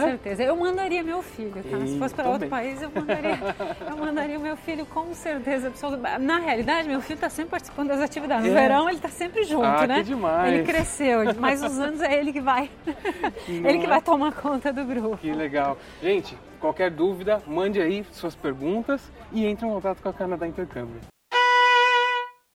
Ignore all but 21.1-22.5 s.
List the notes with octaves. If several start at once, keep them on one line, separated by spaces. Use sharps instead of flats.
B4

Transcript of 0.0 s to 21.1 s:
certeza. Eu mandaria meu filho, tá? E Se fosse para outro país, eu mandaria, eu mandaria meu filho com certeza. Na realidade, meu filho está sempre participando das atividades. No é. verão, ele está sempre junto, ah, né? Que demais. Ele cresceu, mas os anos é ele que vai. ele que vai tomar conta do grupo. Que legal. Gente, qualquer dúvida, mande aí suas perguntas e entre em contato com a Canadá Intercâmbio,